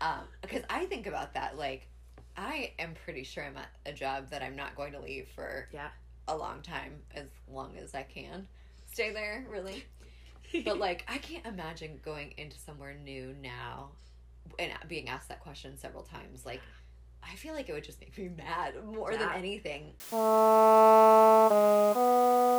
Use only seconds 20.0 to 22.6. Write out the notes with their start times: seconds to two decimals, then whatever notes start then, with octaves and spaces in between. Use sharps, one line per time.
20.14 A3
21.50 G#3
21.95 B3